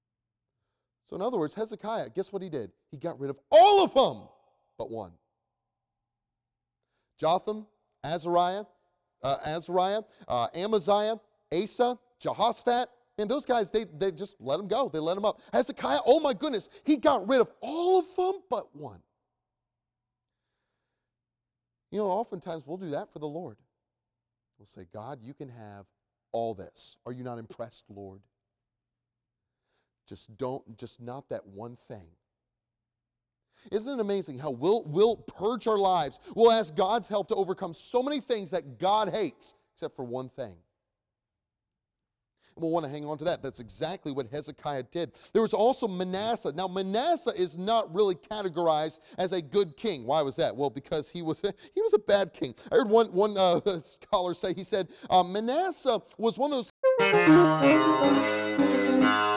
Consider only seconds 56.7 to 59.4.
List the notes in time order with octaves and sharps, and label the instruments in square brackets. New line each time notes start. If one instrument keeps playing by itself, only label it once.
[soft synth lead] C5
[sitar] G3 [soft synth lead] A#4
[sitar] F3 [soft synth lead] G#4
[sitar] D#3 [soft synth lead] D#4
[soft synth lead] F4
D#4
[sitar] C#3 [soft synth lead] C#4
[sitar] C3 [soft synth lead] D#4
[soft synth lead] D#4
[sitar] G2 [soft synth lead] C#4
[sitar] G#2
[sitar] G2 [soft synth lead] C#4
[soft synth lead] C4
C4
[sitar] G#2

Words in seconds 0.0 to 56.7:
So, in other words, Hezekiah, guess what he did? He got rid of all of them but one. Jotham, Azariah, uh, Azariah, uh, Amaziah, Asa, Jehoshaphat, and those guys, they, they just let him go. They let him up. Hezekiah, oh my goodness, he got rid of all of them but one. You know, oftentimes we'll do that for the Lord. We'll say, God, you can have all this. Are you not impressed, Lord? Just don't, just not that one thing. Isn't it amazing how we'll, we'll purge our lives? We'll ask God's help to overcome so many things that God hates, except for one thing. And we'll want to hang on to that. That's exactly what Hezekiah did. There was also Manasseh. Now, Manasseh is not really categorized as a good king. Why was that? Well, because he was he was a bad king. I heard one one uh, scholar say he said uh, Manasseh was one of those